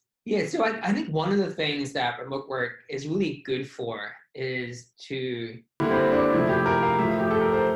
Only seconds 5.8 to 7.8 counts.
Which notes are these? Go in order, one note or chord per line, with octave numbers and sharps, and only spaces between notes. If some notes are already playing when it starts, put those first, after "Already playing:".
Already playing: D3 G3 A#3 E4
C4
D4
C3 F3 A3 E4
G4
A#4
F5
A2 F3 A3 E5
G4
A4
A#4
C5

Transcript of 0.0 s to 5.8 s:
Yeah, so I, I think one of the things that remote work is really good for is to